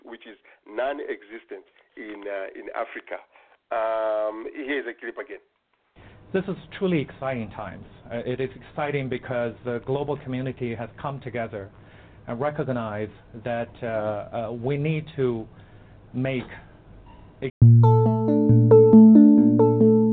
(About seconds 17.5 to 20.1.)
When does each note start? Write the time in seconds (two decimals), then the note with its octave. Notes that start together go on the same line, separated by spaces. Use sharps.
17.62 A#2
17.83 A4
18.06 A3
18.28 D4
18.49 A#2
18.71 A4
18.93 A3
19.15 D4
19.38 A#2
19.59 A4
19.81 A3